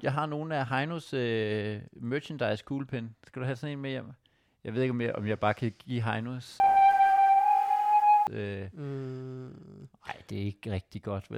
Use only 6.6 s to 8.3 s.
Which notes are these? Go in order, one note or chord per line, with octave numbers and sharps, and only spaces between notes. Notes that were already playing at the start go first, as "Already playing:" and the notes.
Already playing: G5
G#5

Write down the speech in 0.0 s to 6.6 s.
Jeg har nogle af Heinos øh, merchandise kuglepen. Skal du have sådan en med hjem? Jeg ved ikke, om jeg, om jeg bare kan give Heinos...